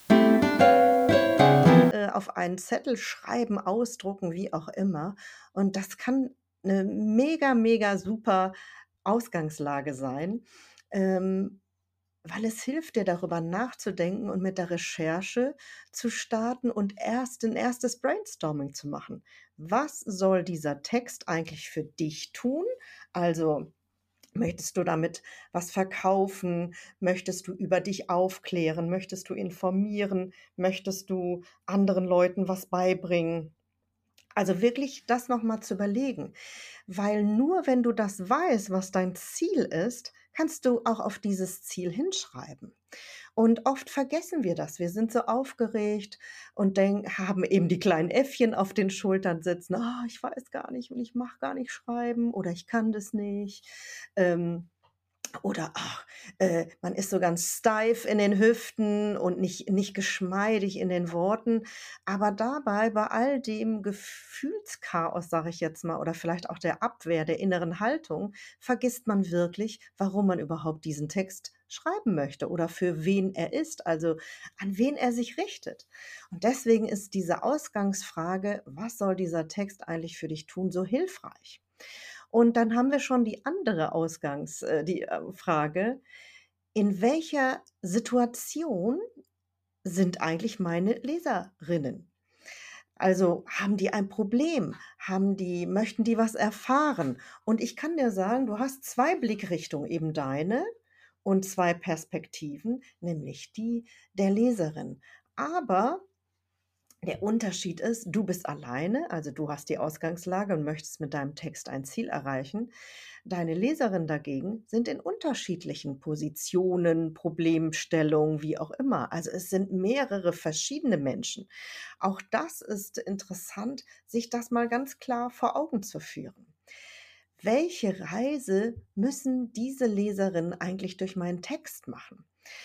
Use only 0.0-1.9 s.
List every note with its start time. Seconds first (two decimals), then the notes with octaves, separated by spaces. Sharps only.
0.10 A3 C4 E4 G4
0.42 D4
0.59 C4 B4 C#5 F5
1.09 E4 C5 C#5
1.39 C#3 C4 D4 G#4 E5 F#5
1.65 E3 F3 B3 C4 E4 A#4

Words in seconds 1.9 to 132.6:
äh, auf einen Zettel schreiben, ausdrucken, wie auch immer. Und das kann eine mega, mega super Ausgangslage sein, ähm, weil es hilft dir darüber nachzudenken und mit der Recherche zu starten und erst ein erstes Brainstorming zu machen. Was soll dieser Text eigentlich für dich tun? Also Möchtest du damit was verkaufen? Möchtest du über dich aufklären? Möchtest du informieren? Möchtest du anderen Leuten was beibringen? Also wirklich das nochmal zu überlegen, weil nur wenn du das weißt, was dein Ziel ist, kannst du auch auf dieses Ziel hinschreiben. Und oft vergessen wir das. Wir sind so aufgeregt und denken, haben eben die kleinen Äffchen auf den Schultern sitzen. Ah, oh, ich weiß gar nicht und ich mache gar nicht schreiben oder ich kann das nicht. Ähm, oder ach, äh, man ist so ganz steif in den Hüften und nicht, nicht geschmeidig in den Worten. Aber dabei, bei all dem Gefühlschaos, sage ich jetzt mal, oder vielleicht auch der Abwehr der inneren Haltung, vergisst man wirklich, warum man überhaupt diesen Text schreiben möchte oder für wen er ist, also an wen er sich richtet. Und deswegen ist diese Ausgangsfrage, was soll dieser Text eigentlich für dich tun, so hilfreich. Und dann haben wir schon die andere Ausgangs, äh, äh, in welcher Situation sind eigentlich meine Leserinnen? Also haben die ein Problem? Haben die, möchten die was erfahren? Und ich kann dir sagen, du hast zwei Blickrichtungen, eben deine und zwei Perspektiven, nämlich die der Leserin. Aber der Unterschied ist, du bist alleine, also du hast die Ausgangslage und möchtest mit deinem Text ein Ziel erreichen. Deine Leserinnen dagegen sind in unterschiedlichen Positionen, Problemstellungen, wie auch immer. Also es sind mehrere verschiedene Menschen. Auch das ist interessant, sich das mal ganz klar vor Augen zu führen. Welche Reise müssen diese Leserinnen eigentlich durch meinen Text machen?